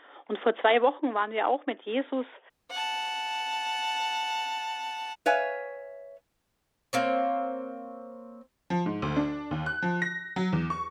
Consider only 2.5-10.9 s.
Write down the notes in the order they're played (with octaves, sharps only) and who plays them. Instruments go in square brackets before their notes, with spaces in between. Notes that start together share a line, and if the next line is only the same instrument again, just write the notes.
[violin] F#5 A5
[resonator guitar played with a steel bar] B4 C#5 E5 F5 G#5
[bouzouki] A#3 C4 C#5
[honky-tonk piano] F3
G#2
D2
D4
D#2
F#6
F3
A#6
F#3
E2
C#6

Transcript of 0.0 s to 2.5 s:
Und vor zwei Wochen waren wir auch mit Jesus